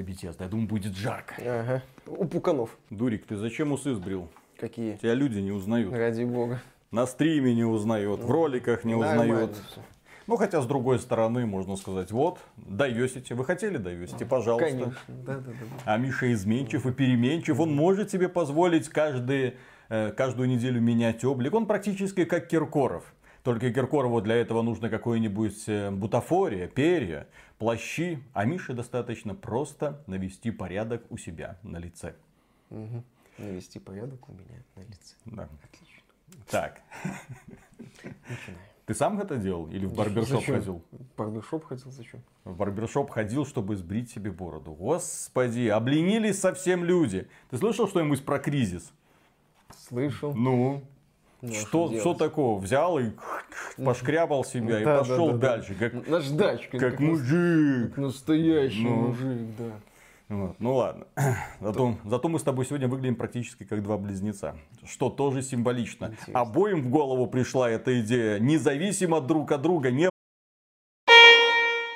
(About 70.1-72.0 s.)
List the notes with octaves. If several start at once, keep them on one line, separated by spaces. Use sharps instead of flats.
A#4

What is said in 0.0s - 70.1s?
и Bethesda. Я думаю, будет жарко. Ага. У пуканов. Дурик, ты зачем усы сбрил? Какие? Тебя люди не узнают. Ради бога. На стриме не узнают, в роликах не узнают. всё. Ну, хотя, с другой стороны, можно сказать, вот, довесите. Вы хотели довесите, пожалуйста. Конечно, да, да, да. А Миша изменчив и переменчив. Он может себе позволить каждый, э, каждую неделю менять облик. Он практически как Киркоров. Только Киркорову для этого нужно какое-нибудь э, бутафория, перья, плащи. А Мише достаточно просто навести порядок у себя на лице. Угу. Навести порядок у меня на лице. Да. Отлично. Так. Начинаем. Ты сам это делал или в барбершоп Зачем? ходил? В барбершоп ходил, зачем? В барбершоп ходил, чтобы сбрить себе бороду. Господи, обленились совсем люди. Ты слышал что-нибудь про кризис? Слышал. Ну, Ну, а что, делать? что такое? Взял и пошкрябал себя и Да, да, пошел да, да. дальше, как, Наждачка. как нас- мужик. Как настоящий Ну. мужик, да. Вот, Ну ладно. Зато, зато мы с тобой сегодня выглядим практически как два близнеца. Что тоже символично. Интересно. Обоим в голову пришла эта идея. Независимо друг от друга. Не